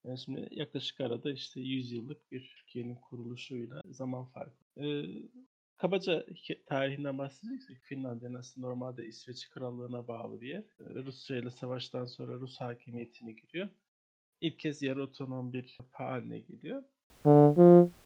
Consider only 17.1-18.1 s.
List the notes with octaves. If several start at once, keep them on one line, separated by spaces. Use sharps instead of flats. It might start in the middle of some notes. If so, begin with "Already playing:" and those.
D3
F3